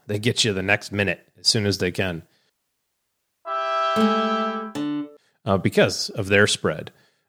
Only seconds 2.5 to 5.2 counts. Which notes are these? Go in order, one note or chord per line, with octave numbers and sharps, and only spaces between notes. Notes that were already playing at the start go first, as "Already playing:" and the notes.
E4 G4 E5
G#3 A3
D3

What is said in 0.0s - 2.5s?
They get you the next minute as soon as they can